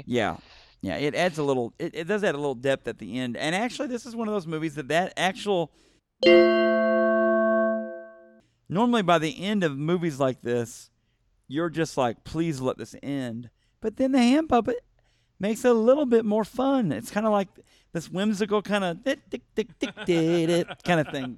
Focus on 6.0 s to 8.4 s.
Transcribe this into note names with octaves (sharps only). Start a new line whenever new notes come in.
A3 F4 C5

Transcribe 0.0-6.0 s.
Yeah, yeah, it adds a little. It, it does add a little depth at the end, and actually, this is one of those movies that that actual.